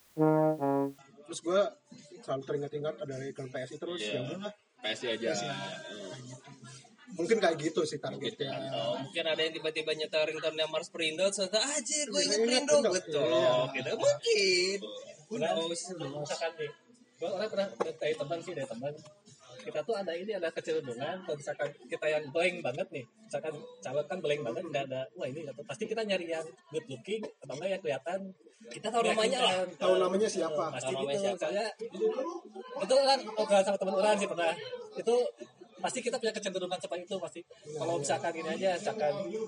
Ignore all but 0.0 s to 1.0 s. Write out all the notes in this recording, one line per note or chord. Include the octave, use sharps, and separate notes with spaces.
D#3
C#3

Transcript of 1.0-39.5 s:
terus gue selalu teringat-ingat ada iklan PSI terus Iya. ya udahlah PSI aja. mungkin kayak gitu sih targetnya Oh, mungkin ada yang tiba-tiba nyetel ringtone Mars Perindo, terus anjir gue inget Ingat Perindo, betul. Iya. Gitu. Mungkin. Misalkan nih, gue orang pernah dari teman sih dari teman kita tuh ada ini ada kecenderungan kalau misalkan kita yang blank banget nih misalkan calon kan blank banget nggak ada wah ini tahu. pasti kita nyari yang good looking atau enggak yang kelihatan Kita tahu namanya lah. meyakinkan. Tahu namanya siapa? pasti Tahu namanya siapa. misalnya itu kan obrolan sama teman orang sih pernah itu pasti kita punya kecenderungan seperti itu pasti kalau misalkan ini aja misalkan